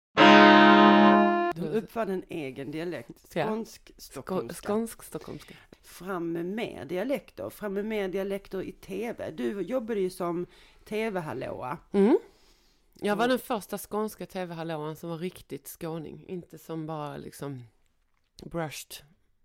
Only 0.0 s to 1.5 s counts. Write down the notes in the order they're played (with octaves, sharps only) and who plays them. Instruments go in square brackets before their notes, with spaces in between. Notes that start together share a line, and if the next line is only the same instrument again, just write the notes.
[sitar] C#3 C4 [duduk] G#3 [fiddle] D#4 [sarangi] F4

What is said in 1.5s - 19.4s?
De uppfann en egen dialekt. Ja. Skånsk Skå- stockholmska. Skånsk stockholmska. Fram med mer dialekter. Fram med mer dialekter i tv. Du jobbade ju som tv-hallåa. Mm. Jag var den första skånska tv-hallåan som var riktigt skåning. Inte som bara liksom brushed.